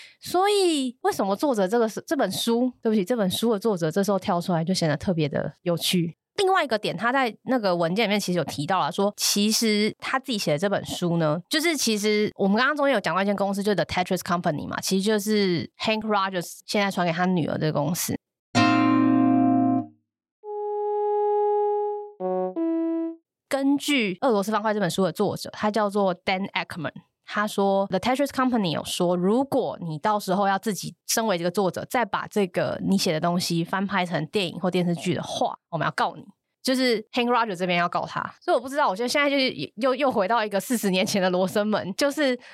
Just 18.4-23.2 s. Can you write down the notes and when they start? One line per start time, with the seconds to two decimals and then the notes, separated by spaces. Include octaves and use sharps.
18.55 A#2 C4 D#4 F5
20.46 G#4
22.20 F#3
22.57 E4